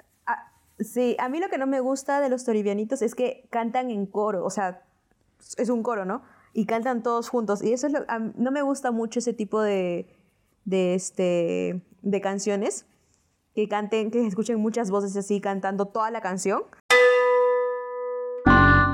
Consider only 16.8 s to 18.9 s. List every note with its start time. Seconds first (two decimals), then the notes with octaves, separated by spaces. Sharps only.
16.90 B3
18.46 F#1 C#4 D4 C6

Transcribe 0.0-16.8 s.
ah, sí, a mí lo que no me gusta de los toribianitos es que cantan en coro. O sea, es un coro, ¿no? Y cantan todos juntos. Y eso es lo. a no me gusta mucho ese tipo de. De este. de canciones. Que canten, que escuchen muchas voces así cantando toda la canción.